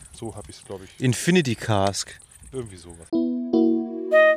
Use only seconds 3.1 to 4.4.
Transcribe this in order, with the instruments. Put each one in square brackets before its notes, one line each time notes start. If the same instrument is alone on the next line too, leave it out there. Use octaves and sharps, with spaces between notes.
[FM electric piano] B3 E4
A#3 E4 F#4
[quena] D#5